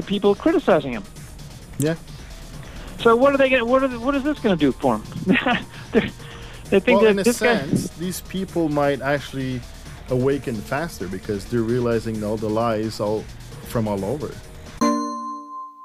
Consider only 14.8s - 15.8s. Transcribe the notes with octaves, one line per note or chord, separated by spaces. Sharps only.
A#3 D4 C6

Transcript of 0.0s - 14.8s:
people criticizing him. Yeah. So what are they going? What are, what is this going to do for them? They think well, that in a this guy. sense, these people might actually awaken faster because they're realizing all the lies all from all over.